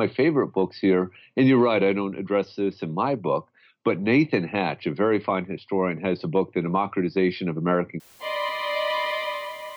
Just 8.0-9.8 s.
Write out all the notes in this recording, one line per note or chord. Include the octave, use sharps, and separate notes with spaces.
D5 D#5 B5 C6